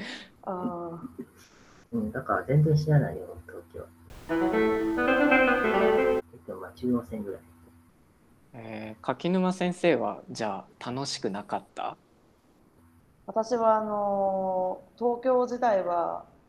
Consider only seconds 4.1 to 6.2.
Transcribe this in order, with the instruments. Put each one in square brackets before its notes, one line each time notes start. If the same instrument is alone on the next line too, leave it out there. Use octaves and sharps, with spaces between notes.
[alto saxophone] E3 [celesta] E4
[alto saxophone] F#3
[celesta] E4
[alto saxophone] A3
[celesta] G4
E4
[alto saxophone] B3 [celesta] D5
[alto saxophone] C4
[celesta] F#5
[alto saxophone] D4
[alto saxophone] C4 [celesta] F#5
[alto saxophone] B3 [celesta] F#5
[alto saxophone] A3 [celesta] F#4
[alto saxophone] G3
[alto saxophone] A3 [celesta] A4
[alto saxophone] C4 [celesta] F#4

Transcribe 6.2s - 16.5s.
でもまあ中央線ぐらい。えー柿沼先生はじゃあ楽しくなかった？私はあのー東京時代は